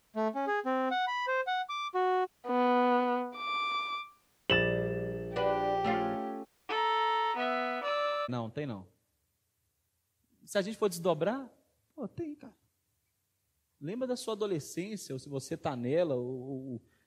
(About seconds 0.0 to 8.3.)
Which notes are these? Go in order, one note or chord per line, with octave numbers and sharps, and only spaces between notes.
A3
C#4
G#4
C4
F#5
B5
C5
F#5
D6
F#4
B3
D6
A#1 G3 A6 E7 F#7
D4 F#4 G4 B4
A3 C#4 F4
A4 A#5
B3 E5
D5 E6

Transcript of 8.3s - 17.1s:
Não, tem não. Se a gente for desdobrar, pô, tem, cara. Lembra da sua adolescência, ou se você está nela, ou,